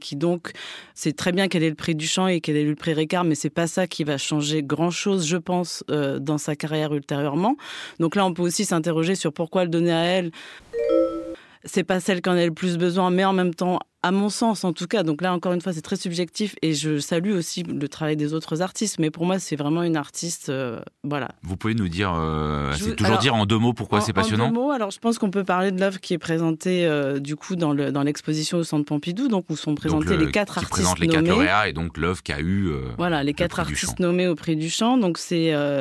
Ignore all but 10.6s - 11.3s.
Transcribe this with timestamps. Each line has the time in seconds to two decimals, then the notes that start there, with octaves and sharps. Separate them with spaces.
10.73 A#4
10.79 D5
10.84 C5
10.89 E4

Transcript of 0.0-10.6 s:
qui donc c'est très bien qu'elle ait le prix du chant et qu'elle ait eu le prix Ricard, mais c'est pas ça qui va changer grand chose, je pense, euh, dans sa carrière ultérieurement. Donc là, on peut aussi s'interroger sur pourquoi le donner à elle.